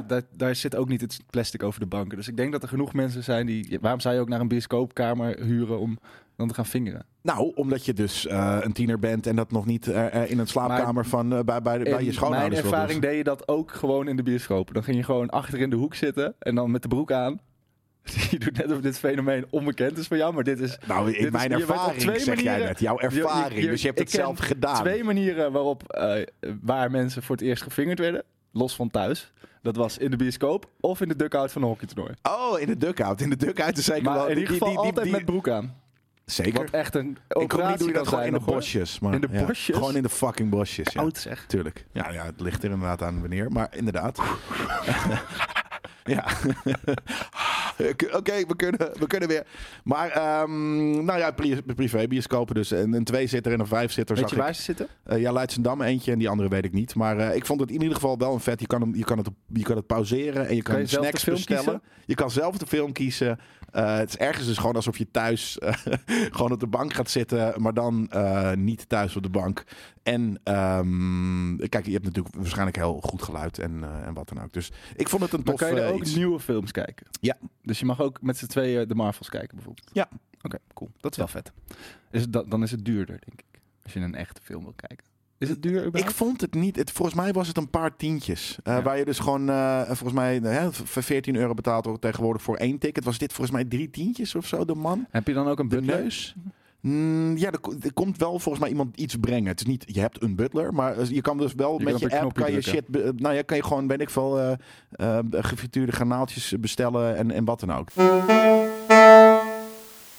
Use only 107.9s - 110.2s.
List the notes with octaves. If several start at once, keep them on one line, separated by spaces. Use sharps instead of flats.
F#3
A3
A3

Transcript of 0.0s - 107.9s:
Daar, daar zit ook niet het plastic over de banken. Dus ik denk dat er genoeg mensen zijn die... Waarom zou je ook naar een bioscoopkamer huren om dan te gaan vingeren? Nou, omdat je dus eh, een tiener bent en dat nog niet eh, in een slaapkamer van, bij, bij, bij je In schoonouders mijn ervaring doen. deed je dat ook gewoon in de bioscoop. Dan ging je gewoon achter in de hoek zitten en dan met de broek aan. Je doet net of dit fenomeen onbekend is voor jou, maar dit is... Nou, in is- mijn ervaring, twee zeg jij net. Jouw je- ervaring. je- dus je hebt het zelf gedaan. Twee manieren waarop eh, waar mensen voor het eerst gevingerd werden. Los van thuis. Dat was in de bioscoop of in de dugout van een hockeytoernooi. Oh, in de dugout. In de dugout is zeker Maar wel... in die- ieder geval die- die- altijd die- met broek aan. Zeker. Wat echt een ik hoop niet doe je dat gewoon in de bosjes. Maar, In de ja, bosjes? Gewoon in de fucking bosjes, ja. Oud zeg. Tuurlijk. Ja, ja, het ligt er inderdaad aan wanneer. Maar inderdaad. ja. Oké, we, kunnen, we kunnen weer. Maar, ehm, nou ja, pri privé bioscopen dus. En een tweezitter en een vijfzitter Weet je ik. waar ze zitten? Eh, ja, Leidschendam eentje en die andere weet ik niet. Maar eh, ik vond het in ieder geval wel een vet. Je kan, hem, je kan, het, je kan het pauzeren en je kan, Kan je snacks film bestellen. Je kan zelf de film kiezen. Eh, het is ergens dus gewoon alsof je thuis gewoon op de bank gaat zitten, maar dan niet thuis op de bank. En ehm, kijk, je hebt natuurlijk waarschijnlijk heel goed geluid en, eh, en wat dan ook. Dus ik vond het een Maar tof kan je eh, ook iets. nieuwe films kijken? Ja. Dus je mag ook met z'n tweeën de Marvels kijken bijvoorbeeld? Ja. Oké, cool. Dat is wel vet. Is het, dan is het duurder, denk ik. Als je een echte film wil kijken. Is het duur Ik vond het niet. Het, volgens mij was het een paar tientjes. eh, Ja. Waar je dus gewoon, volgens mij, hè, voor 14 euro betaalt tegenwoordig voor één ticket. Was dit volgens mij drie tientjes of zo, de man? Heb je dan ook een De neus? Mm, ja, er, ko- er komt wel volgens mij iemand iets brengen. Het is niet, je hebt een butler, maar eh, je kan dus wel Je met je app kan je drukken. shit, be- nou ja, kan je gewoon, weet ik veel, eh eh, gefrituurde granaaltjes bestellen en, en wat dan ook.